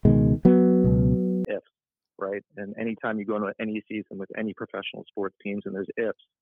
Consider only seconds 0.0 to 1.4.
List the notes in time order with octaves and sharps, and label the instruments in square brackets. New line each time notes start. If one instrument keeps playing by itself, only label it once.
[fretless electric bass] C#2 B2 D#3 G#3
F#3 B3
C#2 B2